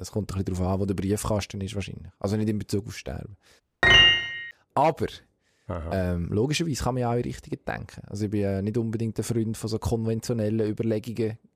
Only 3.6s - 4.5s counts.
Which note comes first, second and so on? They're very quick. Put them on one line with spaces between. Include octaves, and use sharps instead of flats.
A#6 C7 F#7 F7